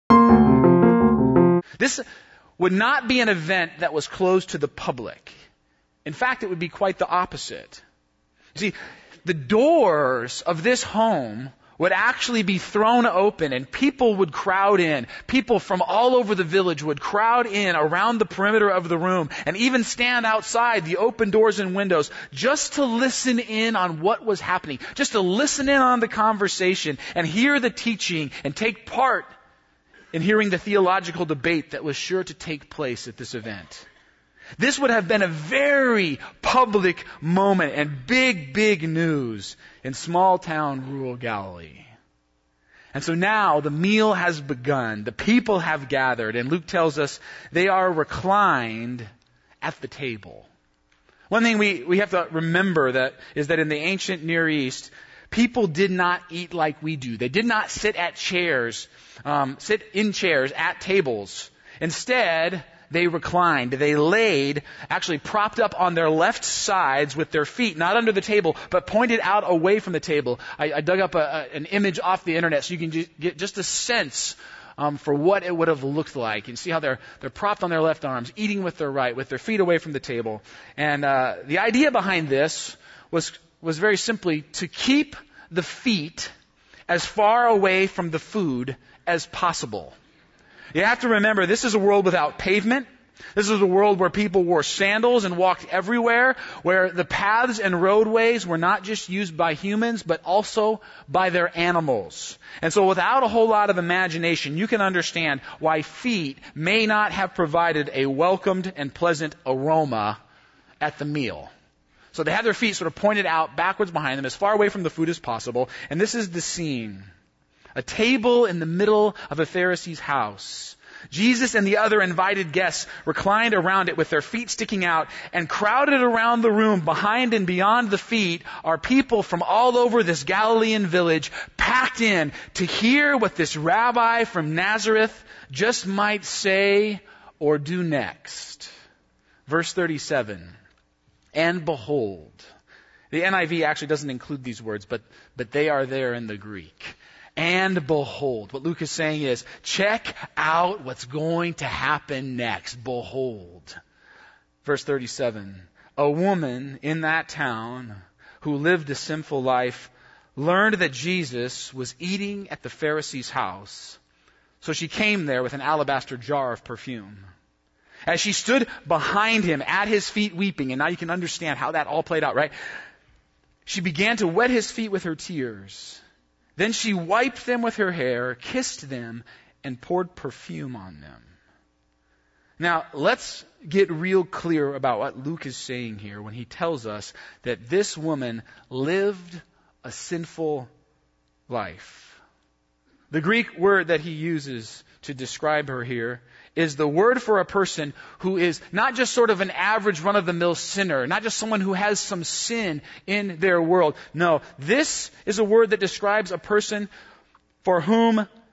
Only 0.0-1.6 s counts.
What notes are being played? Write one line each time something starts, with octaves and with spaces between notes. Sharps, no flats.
A#3 C6
D2
C3
F3
A#3
D2
C3
F3